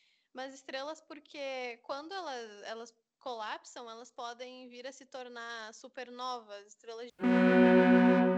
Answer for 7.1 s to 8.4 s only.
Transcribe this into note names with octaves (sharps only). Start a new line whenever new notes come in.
F#3 B3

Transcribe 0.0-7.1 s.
Mas estrelas porque quando elas, elas colapsam, elas podem vir a se tornar supernovas, estrelas